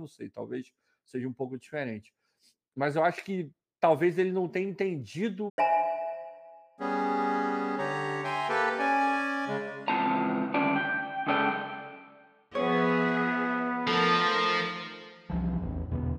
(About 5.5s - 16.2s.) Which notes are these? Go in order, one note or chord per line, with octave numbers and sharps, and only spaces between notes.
C5 E5 G#5 A#5
G3 B3 C#4 G#4
D3 G4 C#5 A#5
E5 G5 G#5 A#5 C6
A#3 G4 A4 B4
C#4 D5 G#5
C#3 G#3
C#2 E3 F3 C4 A5 A#5
D2 D#3 G3 C#4 D5 A5
G5
C#2 F#2 C#3 A4 D5 G5
F3 B3 G#4 C#5 E5
F3 A3 D#4 A4 A#4
C2 E3 F3
A1 E2
E2 B2 D3 B3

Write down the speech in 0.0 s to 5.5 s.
não sei, talvez seja um pouco diferente. Mas eu acho que talvez ele não tenha entendido